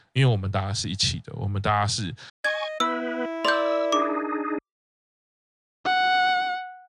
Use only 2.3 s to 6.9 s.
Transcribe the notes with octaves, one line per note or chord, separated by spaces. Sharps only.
D#5 G#5 C#6 G#6
B3 E4 B4 B5 E6
A#4 D5 C6 E6 G6
D4 D#4 G#4 D6
F#5